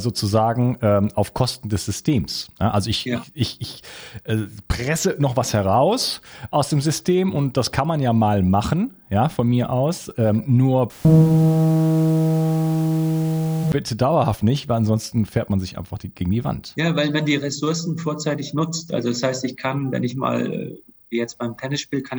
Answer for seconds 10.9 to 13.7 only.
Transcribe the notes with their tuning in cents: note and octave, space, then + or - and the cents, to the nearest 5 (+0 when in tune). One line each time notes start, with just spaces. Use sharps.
D#3 +45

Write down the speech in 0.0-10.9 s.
sozusagen äh, auf Kosten des Systems. Also ich, ja. ich, ich äh, presse noch was heraus aus dem System und das kann man ja mal machen, ja, von mir aus. Ähm, nur